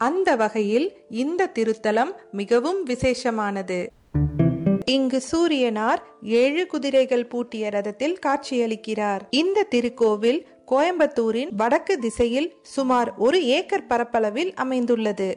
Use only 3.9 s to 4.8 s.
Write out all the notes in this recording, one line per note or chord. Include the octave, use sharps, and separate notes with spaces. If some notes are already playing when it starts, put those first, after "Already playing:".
D2 D3
C3 E3
G3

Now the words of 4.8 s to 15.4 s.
இங்கு சூரியனார் ஏழு குதிரைகள் பூட்டிய ரதத்தில் காட்சியளிக்கிறார். இந்த திருக்கோவில் கோயம்புத்தூரின் வடக்கு திசையில் சுமார் ஒரு ஏக்கர் பரப்பளவில் அமைந்துள்ளது.